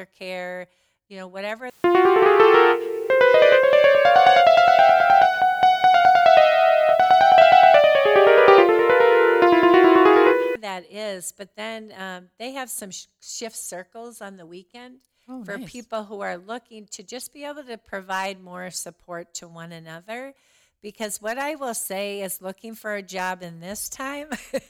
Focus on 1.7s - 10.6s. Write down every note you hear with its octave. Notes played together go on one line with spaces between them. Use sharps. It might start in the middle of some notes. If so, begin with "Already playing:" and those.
F4
F#4
G4
A4
G4
G#4
A4
A#4
C5
B4
D#5
D5
C5
C#5
D5
C#5
D5
F5
F#5
F#5
F5
E5
F5
F#5
G5
F#5
F5
G5
F#5
F#5
F#5
F#5
F5
F#5
F5
E5
D#5
E5
F#5
F#5
G5
F#5
E5
F5
F#5
F#5
D5
D#5
C#5
G#4
G4
A#4
B4
G4
F4
A4
A#4
B4
A#4
F4
E4
F4
F#4
E4
F#4
G#4
A#4
B4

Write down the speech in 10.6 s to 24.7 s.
that is. But then um, they have some sh- shift circles on the weekend Oh, for nice. people who are looking to just be able to provide more support to one another. Because what I will say is looking for a job in this time